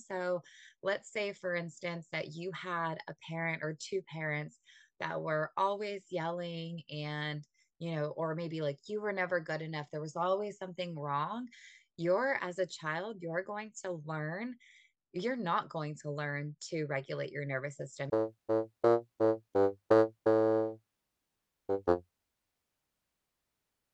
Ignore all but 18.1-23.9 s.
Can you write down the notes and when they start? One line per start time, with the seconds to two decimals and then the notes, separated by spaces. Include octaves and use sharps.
18.12 A2
18.49 A2
18.84 A#2
19.20 A2
19.55 G2
19.90 A2
20.26 A2
21.69 G2
21.87 F2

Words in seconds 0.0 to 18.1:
So let's say for instance that you had a parent or two parents that were always yelling and you know or maybe like you were never good enough there was always something wrong. You're as a child you're going to learn you're not going to learn to regulate your nervous system.